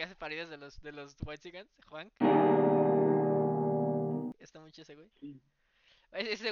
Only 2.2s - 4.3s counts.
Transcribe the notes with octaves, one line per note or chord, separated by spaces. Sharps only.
B2 D#3 G3 A#3 G#4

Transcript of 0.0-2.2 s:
hace parodias de los, de los White Hank,